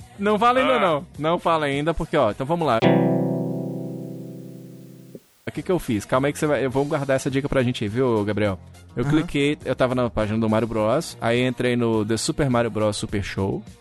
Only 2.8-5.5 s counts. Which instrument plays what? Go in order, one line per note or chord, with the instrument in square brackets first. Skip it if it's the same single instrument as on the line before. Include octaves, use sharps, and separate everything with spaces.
[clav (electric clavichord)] C3 E3 F#3 G3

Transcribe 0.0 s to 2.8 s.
Não fala ainda Ah. não. Não fala ainda, porque, ó, então vamos lá.